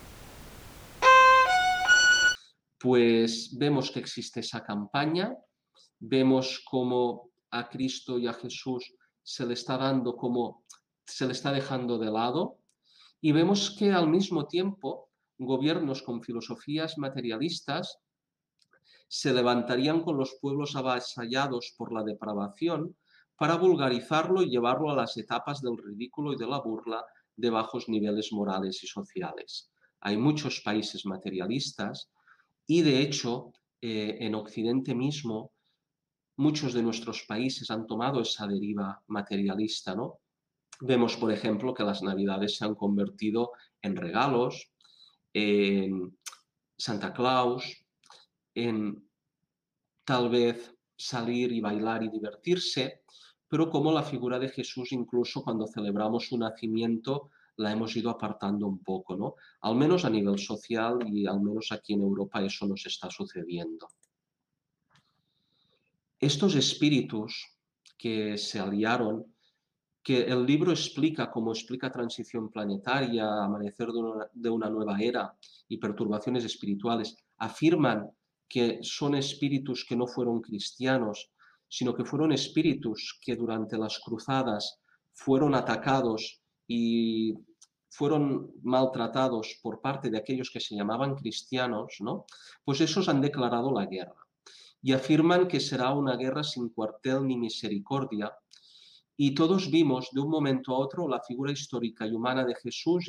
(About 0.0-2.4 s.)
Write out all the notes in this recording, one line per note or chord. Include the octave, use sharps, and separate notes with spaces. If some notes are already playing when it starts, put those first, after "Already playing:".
C5
F#5
F#6